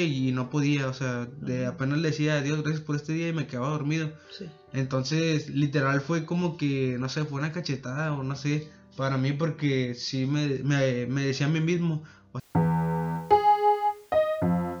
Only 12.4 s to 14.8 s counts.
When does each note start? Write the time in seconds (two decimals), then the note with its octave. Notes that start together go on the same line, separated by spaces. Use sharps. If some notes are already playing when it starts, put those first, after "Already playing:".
12.55 E2
13.31 G#4
14.12 D#5
14.42 F2